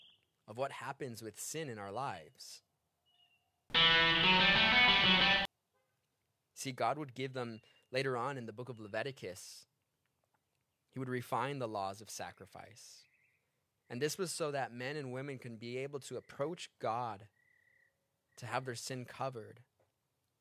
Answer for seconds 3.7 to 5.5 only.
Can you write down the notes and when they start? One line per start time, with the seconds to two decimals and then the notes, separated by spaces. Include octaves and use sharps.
3.75 E3
4.24 F#3
4.40 G3
4.56 A3
4.72 B3
4.89 G3
5.05 F#3
5.21 G3